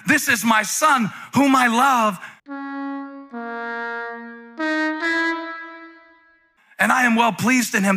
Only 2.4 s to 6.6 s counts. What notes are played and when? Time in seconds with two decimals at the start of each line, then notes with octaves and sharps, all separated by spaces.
2.49 C#4
3.34 A#3
4.59 D#4
5.02 E4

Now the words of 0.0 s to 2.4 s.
This is my son whom I love